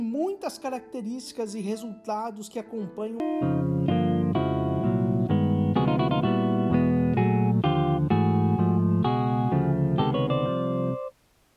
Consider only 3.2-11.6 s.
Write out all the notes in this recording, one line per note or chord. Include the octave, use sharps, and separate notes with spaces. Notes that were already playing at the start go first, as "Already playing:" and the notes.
Already playing: D#4 F4
F2 C#3 F3
G2 D3 F3 A#3 D#4 F4
F2 C#3 F3 G#3 E4 F#4
C2 A#2 F#3
G2 D#3 G#3 B3
D2 C3 F3 G#3 B3 F#4 G#4
D#4 F4
E4 F#4
D#4 F4
A#2 G3 B3 E4 F#4
E2 B2 G#3 B3
A#2 F#3 A3 F#4 G#4
D#2 D3 F3 F4 G4
G#2 E3 A3 F#4 G#4
G#2 F3 A3
C#2 B2 G#3 F#4 G#4
D2 C#3 F3 A3
C#2 C3 D#3 G#3 B3 G4 A4
B4 C#5
C5 D5
C2 C3 F3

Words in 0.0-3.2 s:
muitas características e resultados que acompanham